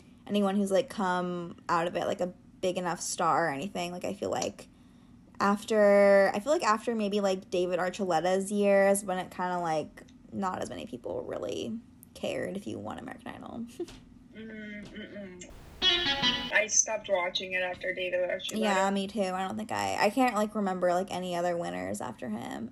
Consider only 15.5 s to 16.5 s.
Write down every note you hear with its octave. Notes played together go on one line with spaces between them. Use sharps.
F#4
F4
C#4
B3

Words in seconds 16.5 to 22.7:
I stopped watching it after David Archuleta. Yeah, me too. I don't think I I can't like remember like any other winners after him.